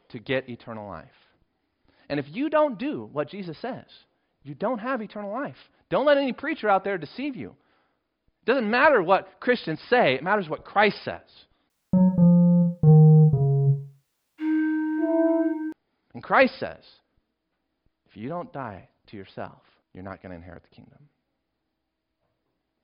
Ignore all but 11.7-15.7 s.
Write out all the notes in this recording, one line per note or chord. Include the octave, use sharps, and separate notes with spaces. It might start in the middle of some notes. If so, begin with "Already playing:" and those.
F#3
F3
D#3
C#3
D#4
E4